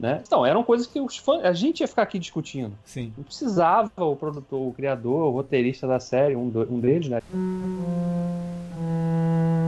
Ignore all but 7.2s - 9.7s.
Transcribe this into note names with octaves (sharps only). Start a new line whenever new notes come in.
F#3
F3
E3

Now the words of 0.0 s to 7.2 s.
Né? Então, eram coisas que os fãs, a gente ia ficar aqui discutindo. Sim. Não precisava o produtor, o criador, o roteirista da série, um, do, um deles, né,